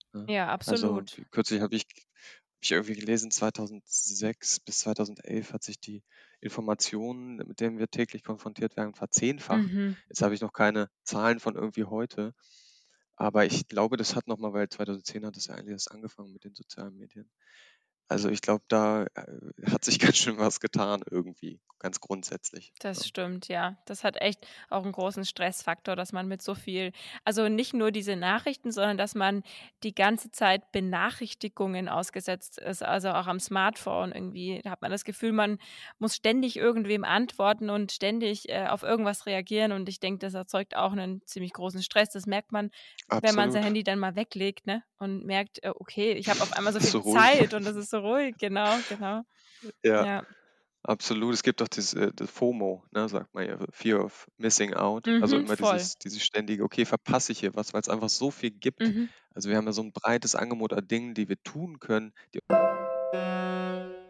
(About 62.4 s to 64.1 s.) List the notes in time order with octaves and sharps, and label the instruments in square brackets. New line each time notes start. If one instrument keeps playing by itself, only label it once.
[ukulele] C5 E5
[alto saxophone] F#3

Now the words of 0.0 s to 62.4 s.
Ne? Ja, Also absolut. kürzlich habe ich, hab ich irgendwie gelesen, 2006 bis 2011 hat sich die Informationen, mit denen wir täglich konfrontiert werden, verzehnfacht. Mhm. Jetzt habe ich noch keine Zahlen von irgendwie heute, aber ich glaube, das hat nochmal, weil 2010 hat es ja eigentlich erst angefangen mit den sozialen Medien. Also ich glaube, da äh, hat sich ganz schön was getan irgendwie, ganz grundsätzlich. Das stimmt, ja. Das hat echt auch einen großen Stressfaktor, dass man mit so viel, also nicht nur diese Nachrichten, sondern dass man die ganze Zeit Benachrichtigungen ausgesetzt ist, also auch am Smartphone irgendwie. Da hat man das Gefühl, man muss ständig irgendwem antworten und ständig äh, auf irgendwas reagieren. Und ich denke, das erzeugt auch einen ziemlich großen Stress. Das merkt man, wenn man sein Absolut. Handy dann mal weglegt, ne? Und merkt, äh, okay, ich habe auf einmal so viel so. Zeit und das ist so ruhig, genau, genau. Ja, Ja. absolut. Es gibt doch dieses äh, das FOMO, ne, sagt man ja, Fear of Missing Out. Also Mhm, immer voll. dieses, dieses ständige, okay, verpasse ich hier was, weil es einfach so viel gibt. Mhm. Also wir haben ja so ein breites Angebot an Dingen, die wir tun können, die